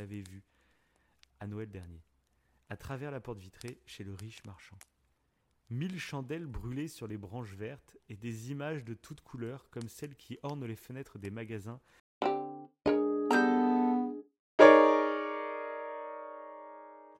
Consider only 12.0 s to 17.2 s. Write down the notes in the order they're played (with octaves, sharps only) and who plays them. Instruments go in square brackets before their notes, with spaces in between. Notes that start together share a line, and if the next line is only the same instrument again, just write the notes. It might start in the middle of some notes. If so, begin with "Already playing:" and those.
[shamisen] D3 C4 G4
[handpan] D4 G#4 [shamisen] A#4 C#5 D#5
[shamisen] G3 A#5 [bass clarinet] B3 [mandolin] A4 D#5 G6
[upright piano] D#4 G#4 A#4 C#5 D5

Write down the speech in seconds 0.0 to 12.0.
avait vu à Noël dernier, à travers la porte vitrée chez le riche marchand. Mille chandelles brûlaient sur les branches vertes et des images de toutes couleurs, comme celles qui ornent les fenêtres des magasins,